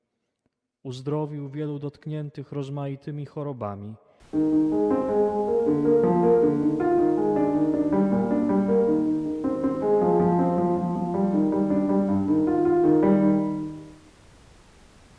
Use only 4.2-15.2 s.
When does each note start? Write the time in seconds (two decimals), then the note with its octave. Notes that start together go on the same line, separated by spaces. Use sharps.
4.33 D#3
4.52 D#3
4.72 G#3
4.91 C4
5.08 G#3
5.28 G#3
5.47 A#3
5.66 D3
5.85 A#3
6.03 F3
6.23 A#3
6.42 D3
6.61 D#3
6.80 F4
6.98 D#3
7.17 G#3
7.36 D4
7.55 D#3
7.74 D4
7.92 G3
8.12 A#2
8.31 D4
8.49 G3
8.68 A#3
8.87 D#3
9.06 D#3
9.26 D#3
9.44 C4
9.63 C4
9.82 G#3
10.01 F3
10.19 F3
10.39 C4
10.58 F3
10.77 F3
10.95 F3
11.14 G3
11.33 D#3
11.52 G3
11.70 D4
11.89 G3
12.08 G2
12.28 D#3
12.47 F4
12.65 F4
12.84 D#3
13.03 G3
13.22 D#3